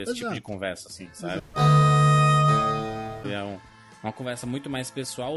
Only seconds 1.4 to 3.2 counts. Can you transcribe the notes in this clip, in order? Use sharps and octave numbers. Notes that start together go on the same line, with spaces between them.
D2 D3 B3 D#5
A2